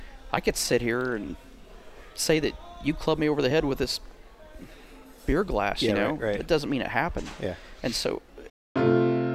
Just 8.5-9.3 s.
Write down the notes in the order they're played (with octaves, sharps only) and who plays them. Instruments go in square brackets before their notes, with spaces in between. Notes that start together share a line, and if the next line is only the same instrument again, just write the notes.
[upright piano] C3 A3 F4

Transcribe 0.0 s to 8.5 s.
I could sit here and say that you clubbed me over the head with this beer glass. Yeah, you know, right, right. it doesn't mean it happened. yeah, And so,